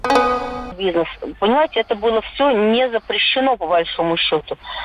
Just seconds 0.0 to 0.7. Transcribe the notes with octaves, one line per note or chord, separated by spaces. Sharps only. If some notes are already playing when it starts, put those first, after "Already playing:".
B3
C#4
B3